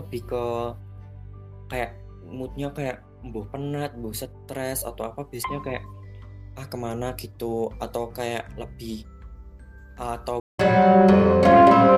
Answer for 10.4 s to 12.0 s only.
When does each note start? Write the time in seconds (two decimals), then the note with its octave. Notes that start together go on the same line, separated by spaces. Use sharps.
10.59 F#3 G3
11.08 F2
11.43 C#4 F4
11.67 G3 C4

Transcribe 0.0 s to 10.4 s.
lebih ke kayak moodnya kayak buh penat, buh stres atau apa biasanya kayak ah ke mana? gitu. Atau kayak lebih atau